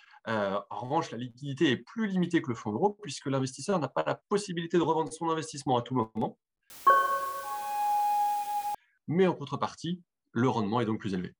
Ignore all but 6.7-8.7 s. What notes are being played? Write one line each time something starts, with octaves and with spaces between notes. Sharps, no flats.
C#5 C#6
G#5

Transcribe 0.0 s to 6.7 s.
Euh, en revanche, la liquidité est plus limitée que le fonds en euros puisque l'investisseur n'a pas la possibilité de revendre son investissement à tout moment